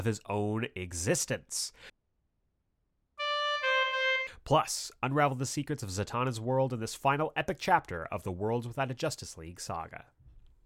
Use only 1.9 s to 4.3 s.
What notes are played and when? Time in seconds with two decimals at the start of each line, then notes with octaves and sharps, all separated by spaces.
3.19 D5
3.63 C5
3.92 C5